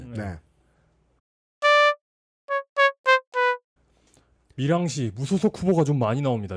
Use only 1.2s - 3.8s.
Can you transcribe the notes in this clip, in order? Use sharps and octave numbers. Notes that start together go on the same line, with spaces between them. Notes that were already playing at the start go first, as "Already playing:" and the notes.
D5
C#5
C#5
C5
B4